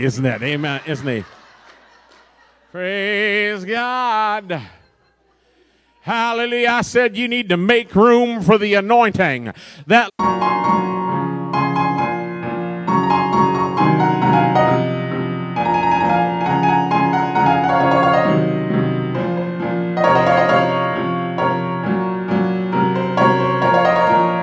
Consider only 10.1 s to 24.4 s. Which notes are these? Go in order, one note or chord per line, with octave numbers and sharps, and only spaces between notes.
A#2 F#3 A#5 C#6
G#5 C6
A#2 F#3 A#5 C#6
C#3 F3
C#3 F3 G#5 C6
G#5 C6
A#2 F3 G#5 C6
A#2 F3
C#3 F#3 A#5 C#6
A#5
G#5 C6
C#3 F#3 A#5 C#6
A#5 C#6
C3 D#3 F#3 G#5 C6
F#5 A#5
C3 D#3 F#3 F#5 A#5
F5 G#5
D#5 F#5
C3 F3
C3 F3
A#2 F3 G#5
A#5
G#5
A#5
G#5
A#2 F3 A#5
F5 G#5
G#5
C#3 F3 F#5 A#5
G#5
F#5 A#5
C#3 F3 G#5 C6
F#5 A#5
C#3 F3 F#5 A#5
F5 G#5
F#5
C#5 F5
C#3 F3 C#5 F5
C#5 F5
C#5 F5
C5 D#5
C3 D#3 F#3
C3 D#3 F#3
A#2 F3 C5
C5
A#2 F3
D#5
C3 F3 A#4 C#5
C5 D#5
C#5 F5
C5 D#5
C3 F3 C#5 F5
C3 F3
C3 F3 A#4 C#5
A#2 F#3
A#2 F#3
C3 F#3 A#4
C5
C3 F#3 A#4 C#5
C5
A#2 F3 A#4 C#5
C#5 F5
C5 D#5
A#4 C#5
A#2 F3 A#4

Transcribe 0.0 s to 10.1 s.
isn't it? Amen. Isn't he? Praise God. Hallelujah. I said, You need to make room for the anointing. That